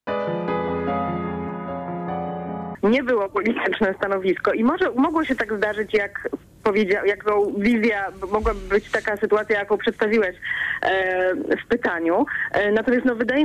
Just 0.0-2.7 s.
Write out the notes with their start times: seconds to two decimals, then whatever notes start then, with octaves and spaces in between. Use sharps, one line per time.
0.07 G#3 B4 D5
0.27 F3
0.48 F2 G#4 B4
0.67 F2
0.87 G#3 C#5 F5
1.08 F3
1.27 F2
1.47 F2
1.68 G#3 C#5 F5
1.88 F3
2.07 F2 D5 F#5
2.28 F2
2.48 G#3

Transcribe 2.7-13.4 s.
nie było polityczne stanowisko. I może mogło się tak zdarzyć, jak powiedział, jaką wizja mogłaby być taka sytuacja, jaką przedstawiłeś e, w pytaniu. E, natomiast no, wydaje